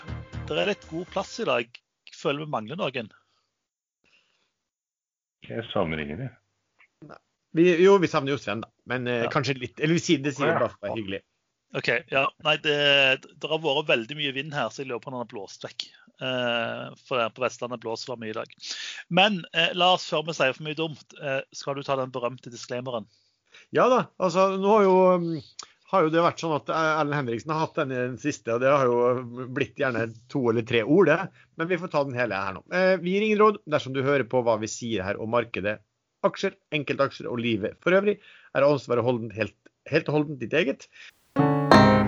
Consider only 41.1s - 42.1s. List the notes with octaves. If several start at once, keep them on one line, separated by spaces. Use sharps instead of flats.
D3 C#4
C#2 G#2 C3 D#3 C4